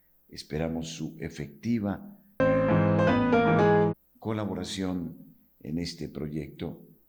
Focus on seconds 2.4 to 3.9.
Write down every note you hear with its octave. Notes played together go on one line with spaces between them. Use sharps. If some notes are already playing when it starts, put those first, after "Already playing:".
Already playing: A1 C4 C5
G#2 E3
C5
A1 B3 B4
A#3 A#4
G#2 E3
G#3 G#4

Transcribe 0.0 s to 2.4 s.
Esperamos su efectiva